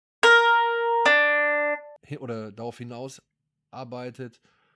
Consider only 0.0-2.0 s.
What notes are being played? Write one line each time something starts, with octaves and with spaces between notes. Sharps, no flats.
A#4
D4